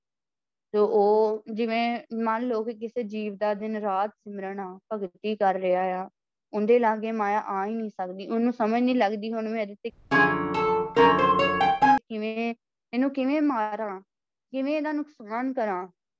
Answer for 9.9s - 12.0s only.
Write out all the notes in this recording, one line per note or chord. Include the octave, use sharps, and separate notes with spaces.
F#2 D3 F3 C#4 G#4
A4
F#2 D3 F3 C#4 A#4
C5
C#5
G5
C4 G#5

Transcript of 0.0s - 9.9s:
ਤੇ ਉਹ ਜਿਵੇਂ ਮੰਨ ਲਓ ਕਿ ਕਿਸੇ ਜੀਵ ਦਾ ਦਿਨ ਰਾਤ ਸਿਮਰਨ ਆ, ਭਗਤੀ ਕਰ ਰਿਹਾ ਆ, ਉਹਦੇ ਲਾਗੇ ਮਾਇਆ ਆ ਹੀ ਨਹੀਂ ਸਕਦੀ, ਉਹਨੂੰ ਸਮਝ ਨਹੀਂ ਲੱਗਦੀ ਹੁਣ ਮੈਂ ਇਹਦੇ ਤੇ